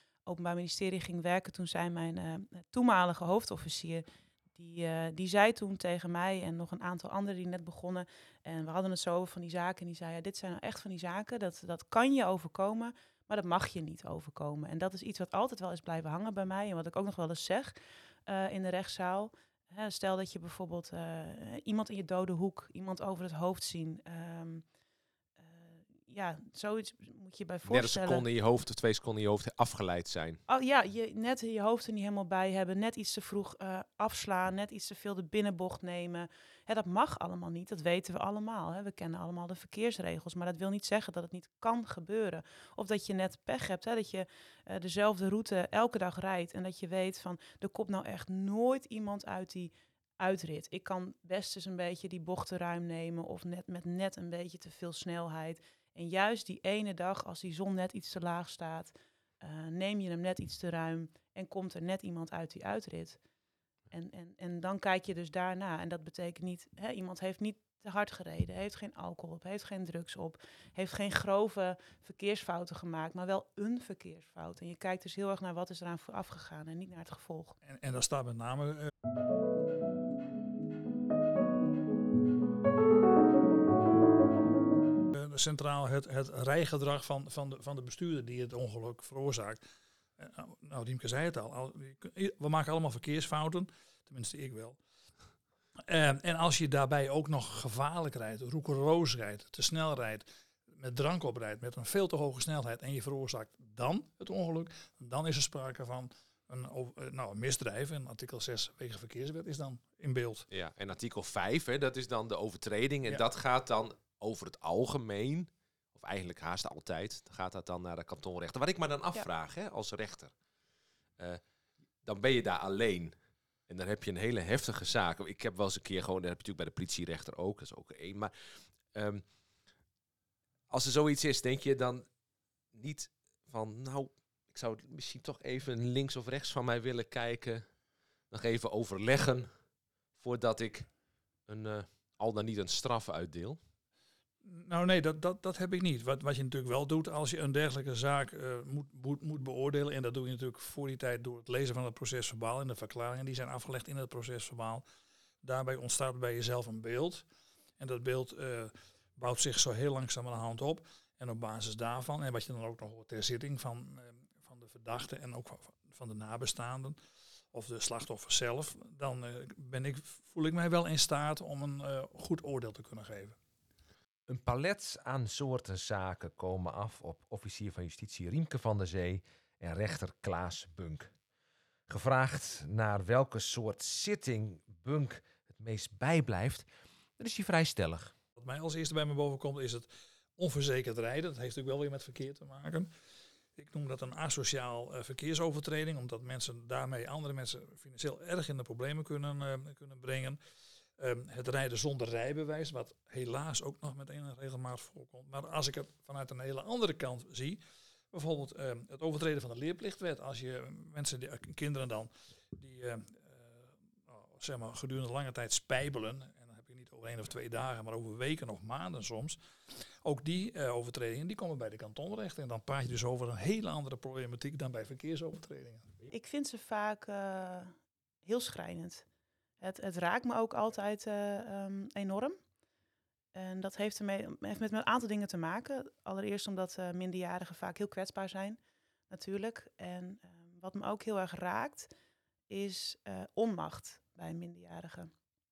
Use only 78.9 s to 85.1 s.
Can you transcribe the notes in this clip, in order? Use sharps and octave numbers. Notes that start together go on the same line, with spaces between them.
B2 E5
D#5
F#3 A3 C#5
B4
D#3 B4
F#3 B3 E5
C#3
G#3 B3
D#3
G#3 B3
D#3 D#5
F#3 B3 C#5
D#3
G#3 B3
B2
G#3 B3
B2 C#5
A4
G#3 B3 G#4
F#4
C#3 D#4
C#4
F#3 A3
D#4
A2 F#4
E4
E3 A3
D#4
A2 C#4
D#4
E3 B3
C#4
D#3 D#4
F#3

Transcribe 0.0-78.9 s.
Openbaar Ministerie ging werken, toen zei mijn toenmalige hoofdofficier, Die, die zei toen tegen mij en nog een aantal anderen die net begonnen. En we hadden het zo over van die zaken. En die zei, ja, dit zijn nou echt van die zaken. Dat, dat kan je overkomen, maar dat mag je niet overkomen. En dat is iets wat altijd wel is blijven hangen bij mij. En wat ik ook nog wel eens zeg uh, in de rechtszaal. Hè, stel dat je bijvoorbeeld uh, iemand in je dode hoek, iemand over het hoofd zien. Um, ja, zoiets moet je bij voorstellen. Net een seconde in je hoofd of twee seconden in je hoofd afgeleid zijn. Oh ja, je, net je hoofd er niet helemaal bij hebben, net iets te vroeg uh, afslaan, net iets te veel de binnenbocht nemen. Hè, dat mag allemaal niet, dat weten we allemaal. Hè. We kennen allemaal de verkeersregels, maar dat wil niet zeggen dat het niet kan gebeuren. Of dat je net pech hebt, hè, dat je uh, dezelfde route elke dag rijdt en dat je weet van, er komt nou echt nooit iemand uit die uitrit. Ik kan best eens een beetje die bochten ruim nemen of net met net een beetje te veel snelheid. En juist die ene dag, als die zon net iets te laag staat, uh, neem je hem net iets te ruim en komt er net iemand uit die uitrit. En, en, en dan kijk je dus daarna. En dat betekent niet, hè, iemand heeft niet te hard gereden, heeft geen alcohol op, heeft geen drugs op, heeft geen grove verkeersfouten gemaakt, maar wel een verkeersfout. En je kijkt dus heel erg naar wat is eraan vooraf gegaan en niet naar het gevolg. En, en staat met name